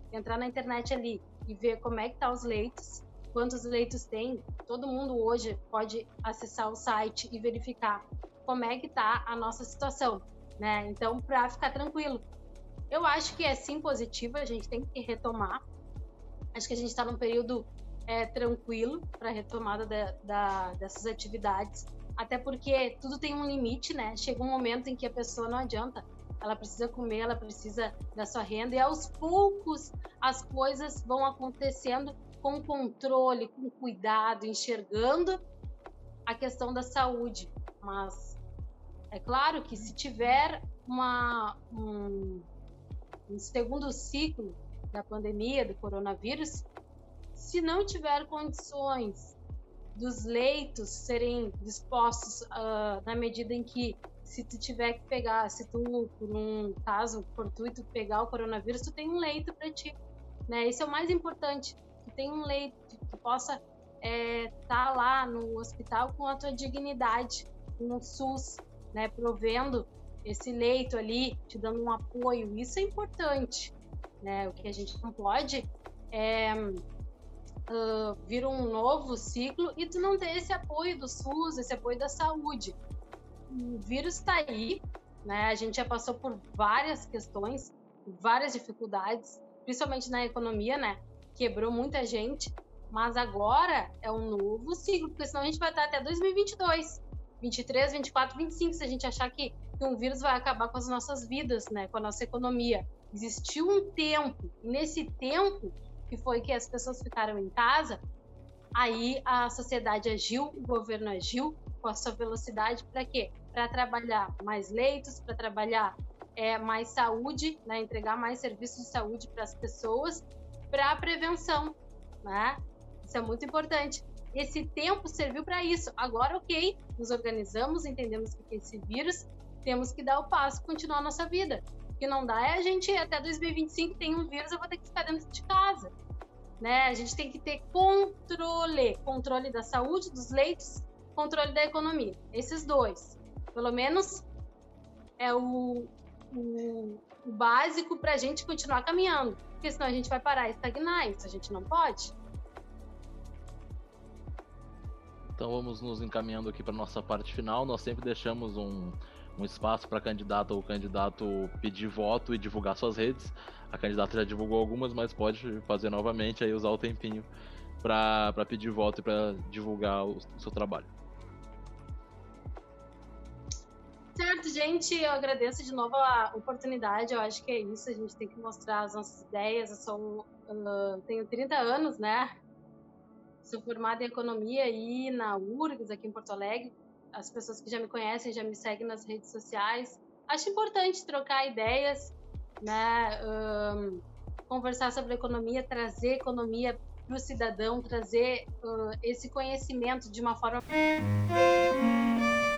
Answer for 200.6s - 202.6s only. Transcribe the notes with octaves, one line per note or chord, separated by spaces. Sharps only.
D#4
G#2
F4 C5
A#3 C#4
D5